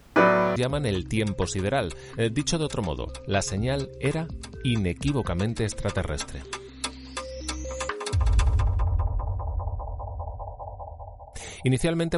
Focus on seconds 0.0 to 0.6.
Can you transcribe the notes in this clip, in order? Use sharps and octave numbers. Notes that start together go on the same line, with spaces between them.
A2 F#3 B3 B4 D5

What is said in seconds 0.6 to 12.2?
llaman el tiempo sideral. Eh, dicho de otro modo, la señal era inequívocamente extraterrestre. Inicialmente